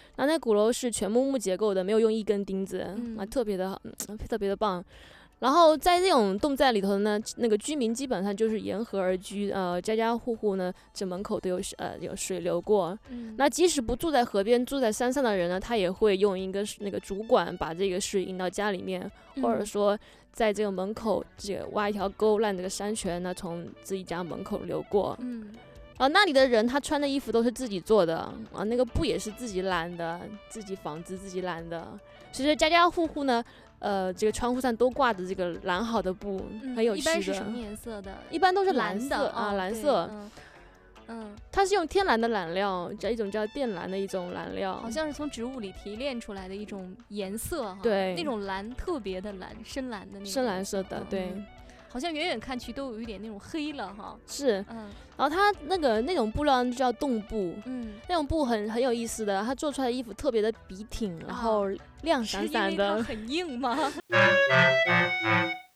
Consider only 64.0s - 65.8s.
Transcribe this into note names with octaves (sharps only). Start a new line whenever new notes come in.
A#2 G3 C#5
C3 F3 E5
A#2 F3 F#5
A2 F3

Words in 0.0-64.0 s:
然后那鼓楼是全木木结构的，没有用一根钉子，啊，特别的好，特别的棒。然后在这种洞寨里头呢，那个居民基本上就是沿河而居，呃，家家户户呢，这门口都有呃有水流过。嗯。那即使不住在河边，住在山上的人呢，他也会用一个那个主管把这个水引到家里面，或者说在这个门口这个挖一条沟，让这个山泉呢从自己家门口流过。嗯。啊，那里的人他穿的衣服都是自己做的啊，那个布也是自己染的，自己纺织自己染的。其实家家户户呢。呃，这个窗户上都挂着这个染好的布，很有趣的。一般是什么颜色的？一般都是蓝色啊，蓝色。嗯，它是用天然的染料，叫一种叫靛蓝的一种染料，好像是从植物里提炼出来的一种颜色哈。对，那种蓝特别的蓝，深蓝的那种。深蓝色的，对。好像远远看去都有一点那种黑了哈，是，嗯，然后它那个那种布料就叫洞布，嗯，那种布很很有意思的，它做出来的衣服特别的笔挺，然后亮闪闪的，很硬吗？